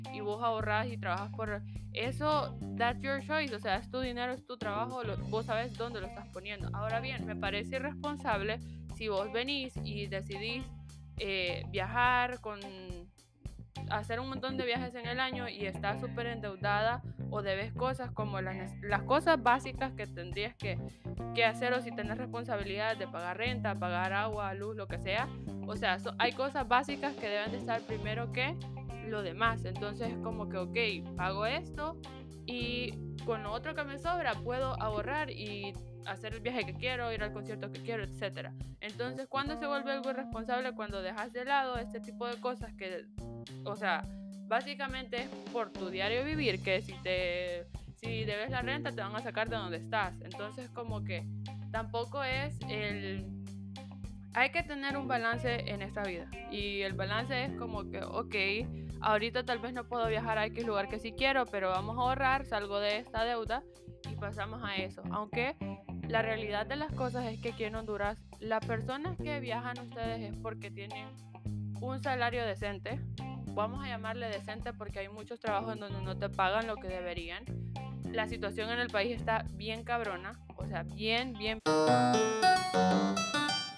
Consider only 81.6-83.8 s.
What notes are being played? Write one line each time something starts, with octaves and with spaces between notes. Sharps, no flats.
D#3
B2
A3
F#4
C#6
F#2
G2
E5
D4
G5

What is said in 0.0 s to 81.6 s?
y vos ahorras y trabajas por eso, that's your choice. O sea, es tu dinero, es tu trabajo, vos sabes dónde lo estás poniendo. Ahora bien, me parece irresponsable si vos venís y decidís eh, viajar con hacer un montón de viajes en el año y estás súper endeudada o debes cosas como las, las cosas básicas que tendrías que, que, hacer o si tienes responsabilidad de pagar renta, pagar agua, luz, lo que sea. O sea, hay cosas básicas que deben de estar primero que lo demás. Entonces es como que, ok, pago esto y con lo otro que me sobra puedo ahorrar y hacer el viaje que quiero, ir al concierto que quiero, etc. Entonces, cuando se vuelve algo irresponsable? Cuando dejas de lado este tipo de cosas que o sea, básicamente es por tu diario vivir que si te si debes la renta te van a sacar de donde estás. Entonces como que tampoco es el hay que tener un balance en esta vida y el balance es como que ok, ahorita tal vez no puedo viajar a X lugar que sí quiero, pero vamos a ahorrar, salgo de esta deuda y pasamos a eso. Aunque la realidad de las cosas es que aquí en Honduras las personas que viajan ustedes es porque tienen un salario decente, vamos a llamarle decente porque hay muchos trabajos en donde no te pagan lo que deberían. La situación en el país está bien cabrona, o sea, bien, bien,